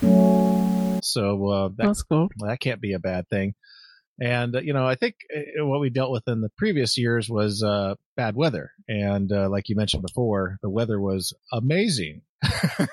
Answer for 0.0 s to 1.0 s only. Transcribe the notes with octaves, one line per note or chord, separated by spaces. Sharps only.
F#3 A3 C#4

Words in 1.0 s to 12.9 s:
So uh, that That's cool. that can't be a bad thing. And uh, you know, I think uh, what we dealt with in the previous years was uh, bad weather, and uh, like you mentioned before, the weather was amazing.